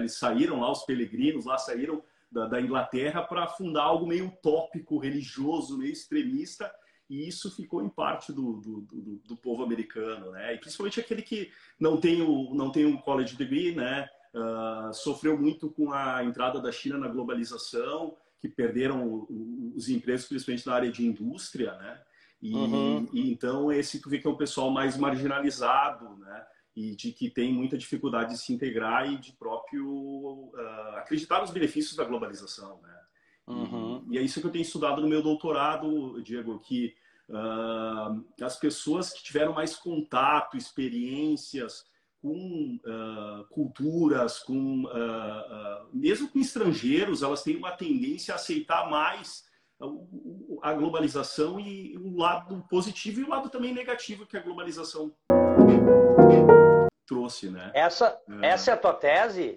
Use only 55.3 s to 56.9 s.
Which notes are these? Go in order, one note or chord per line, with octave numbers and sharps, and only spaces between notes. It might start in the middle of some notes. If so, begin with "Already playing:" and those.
Already playing: F2 F3 B3 D#4 C#5
B1 A#2 G#3 B3
B4
F#2 D#3 A#3 F4
A#4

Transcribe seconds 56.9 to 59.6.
trouxe, né? Essa, é, essa é a tua tese?